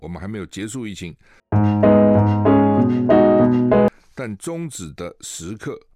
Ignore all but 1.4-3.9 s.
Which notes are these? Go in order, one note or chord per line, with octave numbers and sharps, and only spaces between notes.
G#2
G#3 B3 D#4
G#2
G#3 C#4 G#4
B2
G#3 D#4 F#4
B2
G#3 B3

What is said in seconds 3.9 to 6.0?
但终止的时刻